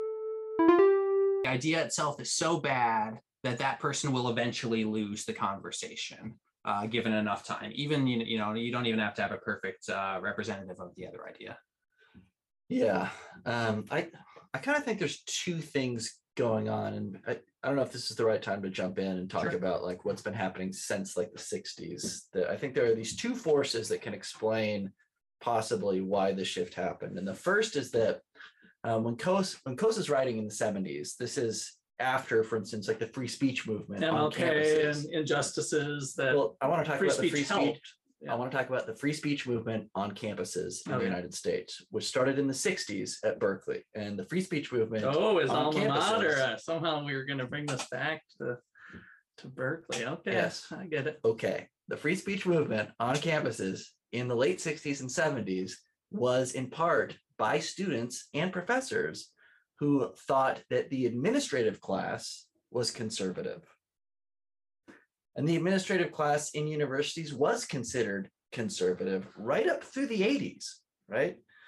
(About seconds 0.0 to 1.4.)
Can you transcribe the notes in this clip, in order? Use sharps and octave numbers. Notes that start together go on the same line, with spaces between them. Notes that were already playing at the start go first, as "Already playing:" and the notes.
Already playing: A4
E4
F4
G4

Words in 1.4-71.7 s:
idea itself is so bad that that person will eventually lose the conversation uh, given enough time. Even you, you know you don't even have to have a perfect uh, representative of the other idea. Yeah, um, I I kind of think there's two things going on, and I, I don't know if this is the right time to jump in and talk sure. about like what's been happening since like the 60s. That I think there are these two forces that can explain possibly why the shift happened. And the first is that um, when Coase when Coase is writing in the 70s, this is after, for instance, like the free speech movement. MLK and injustices that. Well, I want to talk about the free speech. Yeah. I want to talk about the free speech movement on campuses in okay. the United States, which started in the 60s at Berkeley. And the free speech movement. Oh, is alma campuses, mater. Somehow we were going to bring this back to, to Berkeley. Okay. Yes. I get it. Okay. The free speech movement on campuses in the late 60s and 70s was in part by students and professors who thought that the administrative class was conservative. And the administrative class in universities was considered conservative right up through the 80s, right?